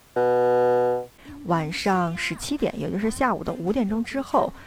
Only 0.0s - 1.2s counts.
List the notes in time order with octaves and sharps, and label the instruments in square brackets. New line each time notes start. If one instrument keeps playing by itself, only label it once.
[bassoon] B2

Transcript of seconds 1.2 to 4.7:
晚上十七点，也就是下午的五点钟之后